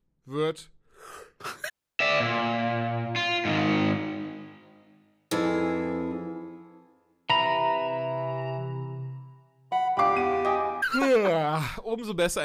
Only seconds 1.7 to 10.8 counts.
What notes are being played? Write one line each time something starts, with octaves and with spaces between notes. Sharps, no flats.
D5 E5
A#2
F4
G#2 D#3
F2 E3 G#4
C3 E3 A#5 B5
F#5 B5
C#2 D4 G4 F5 G5 B5 D6
E2 F#5 D#7
D#5 G5 G#5 D6 D#6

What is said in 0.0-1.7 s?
wird